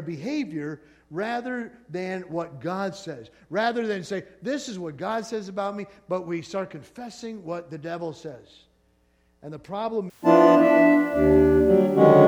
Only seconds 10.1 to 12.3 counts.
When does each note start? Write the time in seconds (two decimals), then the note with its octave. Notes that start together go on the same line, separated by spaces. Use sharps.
10.25 F3 B3 D4 E4 F4 A5
10.61 D4 E5
11.13 D#2 D4
11.66 F#3 G3
11.96 D3 D#3 F#3 G#3 C#4 F#4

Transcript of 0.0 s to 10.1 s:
behavior rather than what God says. Rather than say, this is what God says about me, but we start confessing what the devil says. And the problem